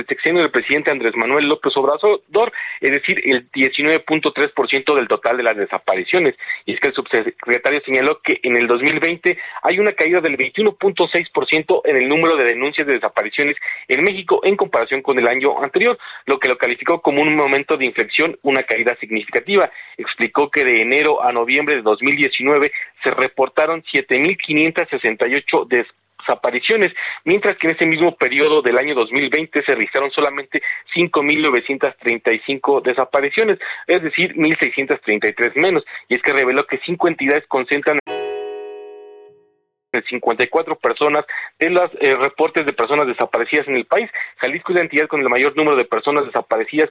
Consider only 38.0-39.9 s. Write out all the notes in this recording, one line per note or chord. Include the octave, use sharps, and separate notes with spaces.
D#4 F#4 G#4 B4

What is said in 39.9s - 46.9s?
el 54 personas de los eh, reportes de personas desaparecidas en el país. Jalisco es la entidad con el mayor número de personas desaparecidas